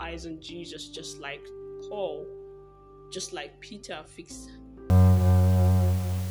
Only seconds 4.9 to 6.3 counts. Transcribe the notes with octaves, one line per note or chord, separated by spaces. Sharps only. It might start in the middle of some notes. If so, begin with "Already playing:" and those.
Already playing: F#2
F#2